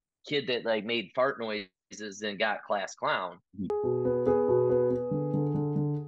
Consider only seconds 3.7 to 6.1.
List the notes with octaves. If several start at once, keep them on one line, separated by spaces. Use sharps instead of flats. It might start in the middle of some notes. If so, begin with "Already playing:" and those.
Already playing: G#4
B2
B3
B3 G#4
B2
B3
B3
D3
D3
D3
D3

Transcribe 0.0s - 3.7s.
kid that like made fart noises and got class clown. Mm-hmm.